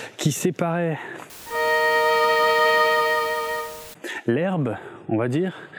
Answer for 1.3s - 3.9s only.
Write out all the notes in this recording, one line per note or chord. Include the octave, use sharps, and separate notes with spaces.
A#4 D#5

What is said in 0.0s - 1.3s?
qui séparait